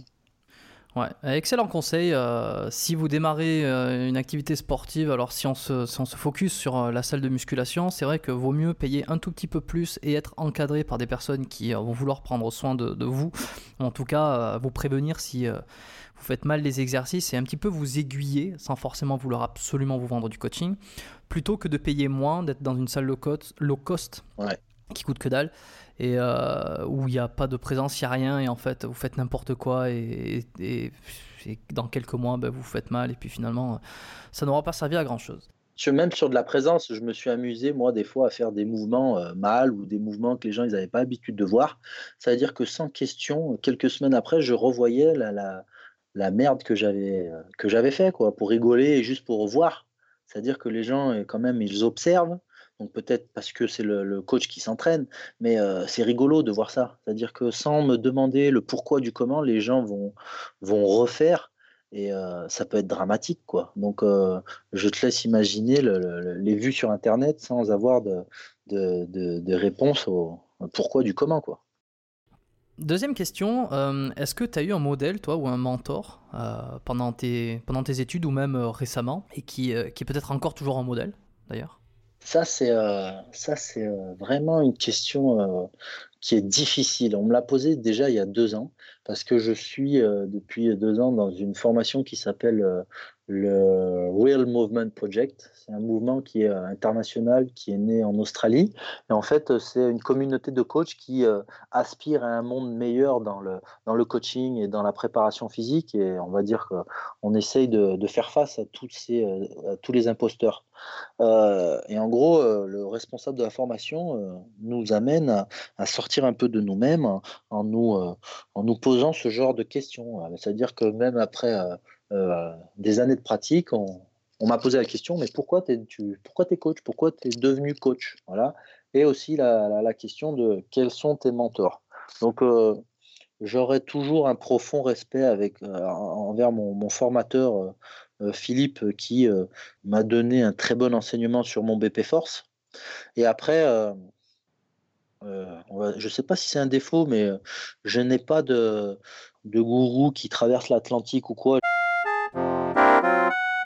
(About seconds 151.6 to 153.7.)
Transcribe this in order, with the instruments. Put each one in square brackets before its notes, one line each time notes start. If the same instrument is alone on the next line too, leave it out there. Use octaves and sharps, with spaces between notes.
[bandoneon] F5
G#4 A5
F2 C3 F3
A#3 C4 D4 E4 G4 A#4
F#3 C4 F4
F#5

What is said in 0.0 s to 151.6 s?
Hein. Ouais, excellent conseil. Euh, si vous démarrez euh, une activité sportive, alors si on se, si on se focus sur euh, la salle de musculation, c'est vrai que vaut mieux payer un tout petit peu plus et être encadré par des personnes qui vont vouloir prendre soin de, de vous. En tout cas, vous prévenir si vous faites mal les exercices et un petit peu vous aiguiller sans forcément vouloir absolument vous vendre du coaching, plutôt que de payer moins, d'être dans une salle low cost, low cost ouais. Qui coûte que dalle et euh, où il n'y a pas de présence, il n'y a rien, et en fait vous faites n'importe quoi, et, dans quelques mois ben, vous faites mal, et puis finalement ça n'aura pas servi à grand chose. Même sur de la présence, je me suis amusé, moi, des fois, à faire des mouvements euh, mal ou des mouvements que les gens n'avaient pas l'habitude de voir. Ça veut dire que sans question, quelques semaines après, je revoyais la, la, la merde que j'avais euh, que fait, quoi, pour rigoler et juste pour voir. C'est-à-dire que les gens, quand même, ils observent, donc peut-être parce que c'est le, coach qui s'entraîne, mais euh, c'est rigolo de voir ça. C'est-à-dire que sans me demander le pourquoi du comment, les gens vont, vont refaire et euh, ça peut être dramatique. quoi. Donc euh, je te laisse imaginer les vues sur Internet sans avoir de, de, de, réponse au pourquoi du comment. quoi. Deuxième question, est-ce que tu as eu un modèle, toi, ou un mentor pendant, tes, pendant tes études ou même récemment, et qui, qui est peut-être encore toujours un modèle, d'ailleurs? Ça, c'est euh, c'est euh, vraiment une question euh, qui est difficile. On me l'a posé déjà il y a deux ans parce que je suis depuis deux ans dans une formation qui s'appelle le Real Movement Project. C'est un mouvement qui est euh, international, qui est né en Australie. Et en fait, c'est une communauté de coachs qui euh, aspire à un monde meilleur dans le, dans le coaching et dans la préparation physique. Et on va dire qu'on essaye de, de, faire face à, tous ces, euh, à tous les imposteurs. Euh, et en gros, le responsable de la formation nous amène à, sortir un peu de nous-mêmes en, nous, en nous posant ce genre de questions. C'est-à-dire que même après euh, des années de pratique, on, m'a posé la question, mais pourquoi tu pourquoi es coach? Pourquoi tu es devenu coach? Voilà. Et aussi la, question de quels sont tes mentors? Donc, euh, j'aurais toujours un profond respect avec, euh, envers mon, formateur Philippe qui m'a donné un très bon enseignement sur mon BP Force. Et après, je ne sais pas si c'est un défaut, mais je n'ai pas de, de gourous qui traversent l'Atlantique ou quoi.